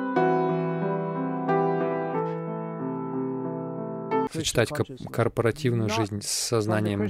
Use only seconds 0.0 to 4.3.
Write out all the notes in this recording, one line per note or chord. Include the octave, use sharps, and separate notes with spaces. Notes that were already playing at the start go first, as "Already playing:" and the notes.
Already playing: G3 C4 B4
E3 F#4
E3
G3
C4
E3 G4
E3
E3 A4
A3
C3
C3
E3
A3
C3 A4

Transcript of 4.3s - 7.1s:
сочетать корпоративную жизнь с сознанием